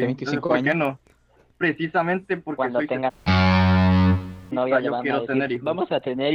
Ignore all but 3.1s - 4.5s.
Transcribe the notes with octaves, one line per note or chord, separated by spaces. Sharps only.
F#2